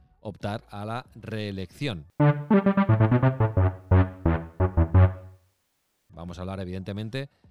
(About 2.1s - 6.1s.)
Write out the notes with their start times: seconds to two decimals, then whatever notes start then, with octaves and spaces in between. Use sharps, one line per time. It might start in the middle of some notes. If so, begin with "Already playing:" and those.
2.20 D3
2.50 A3
2.54 G3
2.66 G3
2.77 G3
2.89 A2
3.00 A2
3.11 B2
3.22 C3
3.40 A2
3.57 F#2
3.91 F#2
4.25 E2
4.60 F#2
4.77 E2
4.94 F#2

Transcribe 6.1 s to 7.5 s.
Vamos a hablar evidentemente